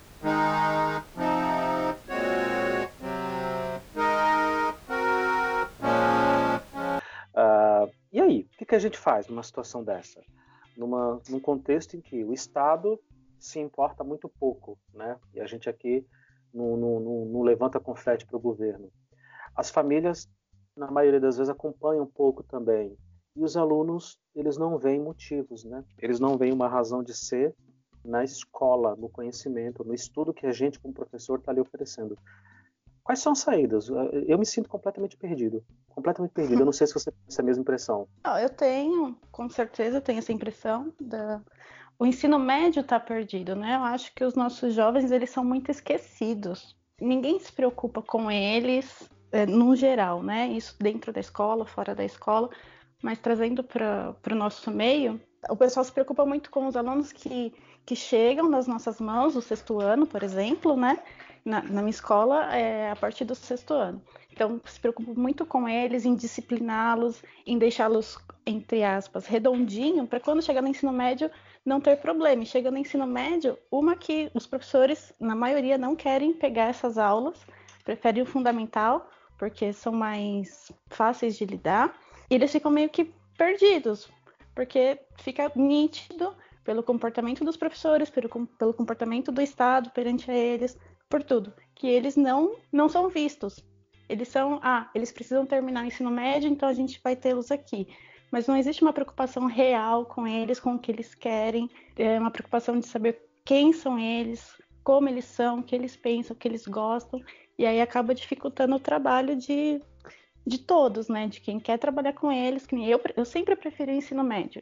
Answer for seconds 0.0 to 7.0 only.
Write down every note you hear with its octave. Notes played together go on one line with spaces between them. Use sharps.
D#3 G#3 D#4
C3 F3 C4 D#4
A#2 G#3 C4 F#4 C#5
C3 F#3 C4
G#3 D#4 A#4 D#5
C4 F#4 A#4
A#2 F3 G#3 C#4
F3 G#3 C#4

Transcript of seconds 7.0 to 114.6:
Ah, e aí, o que, que, a gente faz numa situação dessa? Numa, num contexto em que o Estado se importa muito pouco, né? E a gente aqui não, levanta confete para o governo. As famílias, na maioria das vezes, acompanham pouco também. E os alunos, eles não veem motivos, né? Eles não veem uma razão de ser na escola, no conhecimento, no estudo que a gente, como professor, está lhe oferecendo. Quais são as saídas? Eu me sinto completamente perdido. Completamente perdido. Eu não sei se você tem essa mesma impressão. eu tenho, com certeza, tenho essa impressão. Da... O ensino médio está perdido, né? Eu acho que os nossos jovens eles são muito esquecidos. Ninguém se preocupa com eles, é, no geral, né? Isso dentro da escola, fora da escola. Mas trazendo para o nosso meio, o pessoal se preocupa muito com os alunos que, que chegam nas nossas mãos, o sexto ano, por exemplo, né? Na, na minha escola, é a partir do sexto ano. Então, se preocupa muito com eles, em discipliná-los, em deixá-los, entre aspas, redondinho, para quando chegar no ensino médio não ter problema. E chega no ensino médio, uma que os professores, na maioria, não querem pegar essas aulas, preferem o fundamental, porque são mais fáceis de lidar, e eles ficam meio que perdidos, porque fica nítido pelo comportamento dos professores, pelo, pelo comportamento do Estado perante a eles, por tudo, que eles não, não são vistos. Eles são, ah, eles precisam terminar o ensino médio, então a gente vai tê-los aqui. Mas não existe uma preocupação real com eles, com o que eles querem, é uma preocupação de saber quem são eles, como eles são, o que eles pensam, o que eles gostam, e aí acaba dificultando o trabalho de de todos, né? De quem quer trabalhar com eles. Que eu, eu sempre preferi ensino médio.